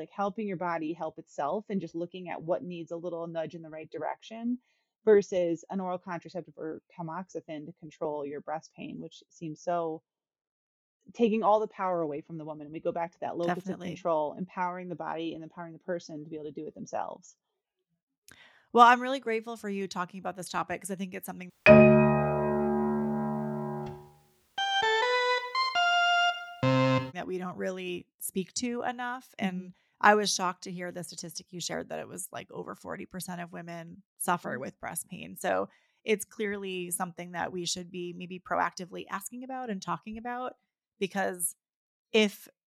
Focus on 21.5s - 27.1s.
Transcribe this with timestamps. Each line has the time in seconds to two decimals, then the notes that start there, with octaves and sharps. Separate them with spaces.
21.66 D2 D#5 D#7
24.58 G5
24.82 A4
25.02 B4
25.55 C6
25.75 F5
26.63 C3